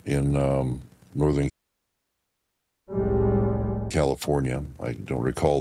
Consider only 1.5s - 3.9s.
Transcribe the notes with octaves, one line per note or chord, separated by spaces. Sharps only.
F1 C2 A2 G3 G#3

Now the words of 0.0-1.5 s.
in um, Northern